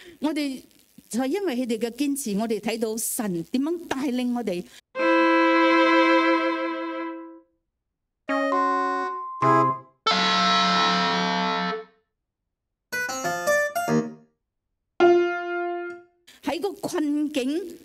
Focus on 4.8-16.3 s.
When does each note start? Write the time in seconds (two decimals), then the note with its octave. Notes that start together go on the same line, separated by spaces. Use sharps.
4.97 E4 C5
8.29 C#4 D#5
8.52 F#4 C6
9.42 C3 E4 G#4 C6
10.07 A4 F5
12.93 B4
13.09 C4
13.24 F3
13.47 D5
13.76 F5
13.88 D#2
15.00 F4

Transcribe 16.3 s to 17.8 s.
喺个困境、